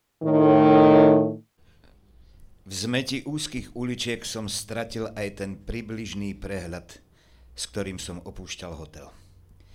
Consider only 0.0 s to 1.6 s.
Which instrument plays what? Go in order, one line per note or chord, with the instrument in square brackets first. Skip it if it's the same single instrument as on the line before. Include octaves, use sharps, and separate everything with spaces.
[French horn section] A2 D#3